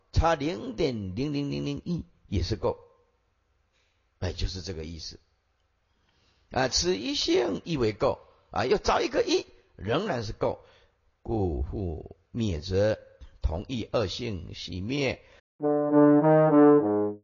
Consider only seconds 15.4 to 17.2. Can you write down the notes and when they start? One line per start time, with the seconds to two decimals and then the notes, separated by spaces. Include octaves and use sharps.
15.62 D3
15.91 D3
16.21 D#3
16.50 D3
16.81 G#2